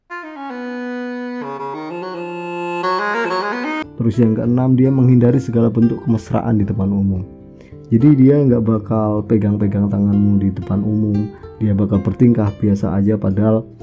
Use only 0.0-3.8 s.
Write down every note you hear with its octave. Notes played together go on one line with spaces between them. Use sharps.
F4
D#4
C#4
B3
C#3
C#3
D#3
F3
F#3
F3
F#3
G#3
A#3
F3
F#3
G#3
B3
D#4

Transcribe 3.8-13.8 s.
Terus yang keenam dia menghindari segala bentuk kemesraan di depan umum. Jadi dia nggak bakal pegang-pegang tanganmu di depan umum. Dia bakal bertingkah biasa aja padahal